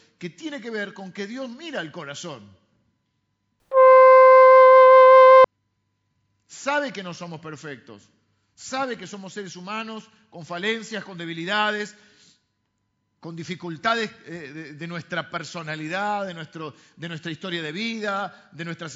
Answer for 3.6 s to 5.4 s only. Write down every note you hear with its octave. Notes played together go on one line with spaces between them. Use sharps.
C5